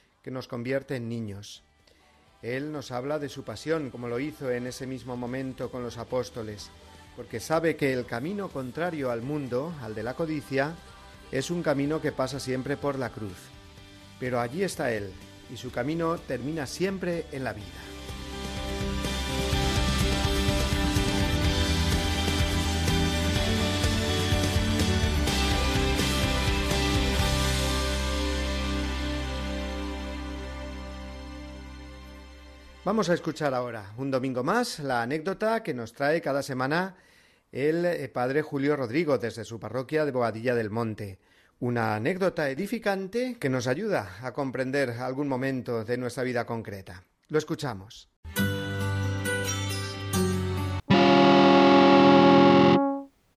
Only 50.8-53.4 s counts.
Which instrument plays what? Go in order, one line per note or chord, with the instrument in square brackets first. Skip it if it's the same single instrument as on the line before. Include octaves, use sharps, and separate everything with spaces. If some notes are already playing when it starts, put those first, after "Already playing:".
[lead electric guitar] G3 F4 [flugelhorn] C#4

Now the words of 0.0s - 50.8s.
que nos convierte en niños. Él nos habla de su pasión, como lo hizo en ese mismo momento con los apóstoles, porque sabe que el camino contrario al mundo, al de la codicia, es un camino que pasa siempre por la cruz. Pero allí está Él, y su camino termina siempre en la vida. Vamos a escuchar ahora, un domingo más, la anécdota que nos trae cada semana el eh, padre Julio Rodrigo desde su parroquia de Boadilla del Monte. Una anécdota edificante que nos ayuda a comprender algún momento de nuestra vida concreta. Lo escuchamos.